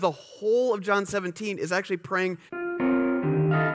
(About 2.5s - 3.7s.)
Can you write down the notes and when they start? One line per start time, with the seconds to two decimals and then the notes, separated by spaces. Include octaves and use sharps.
2.52 F4
2.80 C4 F4 A#4 C#5
3.22 D3 D#3 G4
3.51 E4 A4 D#5 F5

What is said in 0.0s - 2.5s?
the whole of John 17 is actually praying